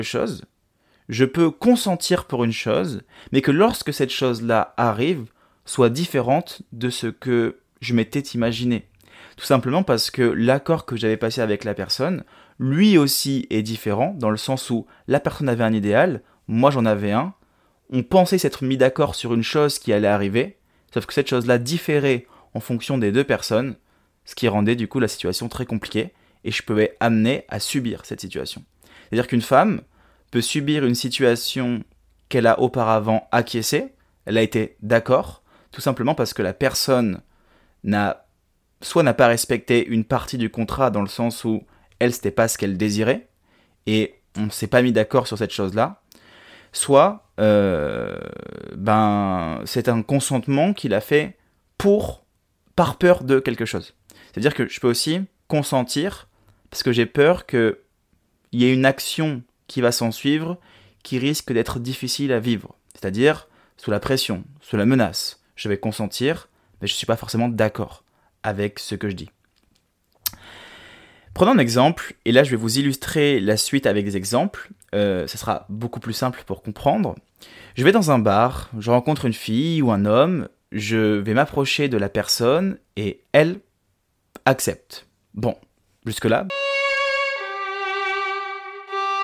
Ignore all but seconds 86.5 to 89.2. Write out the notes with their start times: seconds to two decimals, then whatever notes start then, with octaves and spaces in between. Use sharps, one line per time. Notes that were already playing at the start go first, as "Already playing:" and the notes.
Already playing: C#5
87.42 G4
88.91 G4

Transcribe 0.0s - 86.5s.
chose, je peux consentir pour une chose, mais que lorsque cette chose-là arrive, soit différente de ce que je m'étais imaginé. Tout simplement parce que l'accord que j'avais passé avec la personne, lui aussi est différent, dans le sens où la personne avait un idéal, moi j'en avais un, on pensait s'être mis d'accord sur une chose qui allait arriver, sauf que cette chose-là différait en fonction des deux personnes, ce qui rendait du coup la situation très compliquée, et je pouvais amener à subir cette situation. C'est-à-dire qu'une femme, peut subir une situation qu'elle a auparavant acquiescée, elle a été d'accord, tout simplement parce que la personne n'a soit n'a pas respecté une partie du contrat dans le sens où elle c'était pas ce qu'elle désirait et on s'est pas mis d'accord sur cette chose-là, soit euh, ben c'est un consentement qu'il a fait pour par peur de quelque chose. C'est-à-dire que je peux aussi consentir parce que j'ai peur qu'il y ait une action qui va s'en suivre qui risque d'être difficile à vivre. C'est-à-dire sous la pression, sous la menace. Je vais consentir, mais je ne suis pas forcément d'accord avec ce que je dis. Prenons un exemple, et là je vais vous illustrer la suite avec des exemples. Euh, ce sera beaucoup plus simple pour comprendre. Je vais dans un bar, je rencontre une fille ou un homme, je vais m'approcher de la personne et elle accepte. Bon, jusque-là,